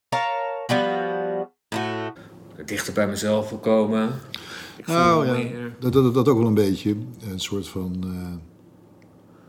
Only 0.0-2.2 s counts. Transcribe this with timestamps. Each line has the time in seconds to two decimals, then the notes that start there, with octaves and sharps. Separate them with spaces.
0.12 A#4 C#5 F5 A5
0.69 F3 G3 B3 F#4
1.72 A2 A3 F#4